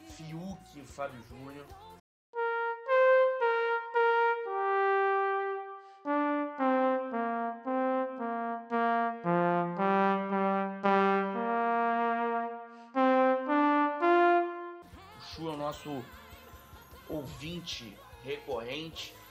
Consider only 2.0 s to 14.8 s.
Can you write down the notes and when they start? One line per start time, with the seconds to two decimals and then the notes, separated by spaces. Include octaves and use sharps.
2.35 A#4
2.89 C5
3.41 A#4
3.95 A#4
4.48 G4
6.06 D4
6.59 C4
7.12 A#3
7.66 C4
8.19 A#3
8.71 A#3
9.25 F3
9.78 G3
10.31 G3
10.84 G3
11.36 A#3
12.96 C4
13.48 D4
14.02 F4